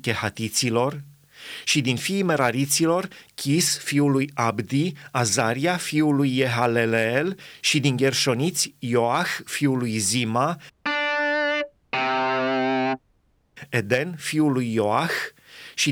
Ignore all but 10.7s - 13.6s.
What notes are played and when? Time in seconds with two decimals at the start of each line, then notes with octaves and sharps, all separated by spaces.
10.86 D4
11.94 C3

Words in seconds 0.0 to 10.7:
chehatiților, și din fiii merariților, Chis, fiul lui Abdi, Azaria, fiul lui Jehaleleel, și din Gershoniți, Ioach, fiul lui Zima,